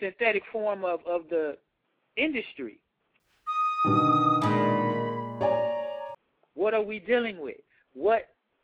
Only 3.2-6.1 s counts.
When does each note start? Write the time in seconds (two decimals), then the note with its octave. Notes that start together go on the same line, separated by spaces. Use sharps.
3.47 D#6
3.84 B2 D3 D#3
4.42 A#2 G#3 B5
5.41 C#5 D5 G#5 A#5